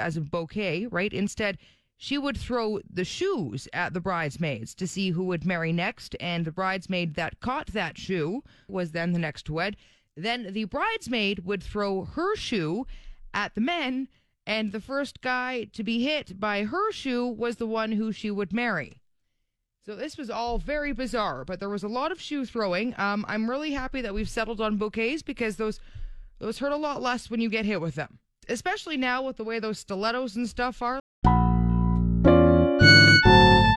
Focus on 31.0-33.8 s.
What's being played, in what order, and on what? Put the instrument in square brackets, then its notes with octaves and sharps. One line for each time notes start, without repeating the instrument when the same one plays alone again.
[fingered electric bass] A#1 [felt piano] F#5 B5
[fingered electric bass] E2 [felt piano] C#4 F4 D5
[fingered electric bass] G#2 D3 E3 [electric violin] F#6 C#7
[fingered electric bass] G1 A2 [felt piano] F#3 C4 [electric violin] A5